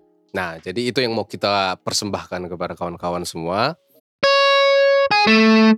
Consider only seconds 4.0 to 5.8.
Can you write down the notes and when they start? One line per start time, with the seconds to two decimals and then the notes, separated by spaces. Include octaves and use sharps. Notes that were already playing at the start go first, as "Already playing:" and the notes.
4.24 C#5
5.11 G#4
5.27 A3